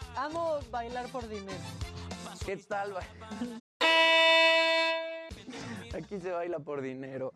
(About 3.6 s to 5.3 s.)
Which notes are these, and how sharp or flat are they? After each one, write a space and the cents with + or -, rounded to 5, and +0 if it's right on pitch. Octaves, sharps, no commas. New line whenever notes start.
E4 -15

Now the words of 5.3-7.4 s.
Aquí se baila por dinero.